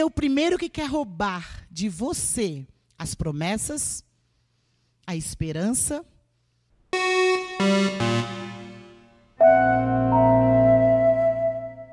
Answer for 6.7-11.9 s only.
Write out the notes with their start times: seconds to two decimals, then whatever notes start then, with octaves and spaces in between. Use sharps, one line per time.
6.93 F#4
7.60 G3
8.00 A#2
9.41 A#1 C4 E5 F#5
10.12 E5 A#5